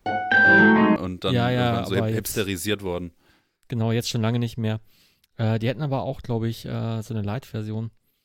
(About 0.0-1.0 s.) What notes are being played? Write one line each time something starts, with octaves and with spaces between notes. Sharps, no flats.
F#5
B3 G5
E3 G3 D5
F#3 A3
G#3 C4 D#4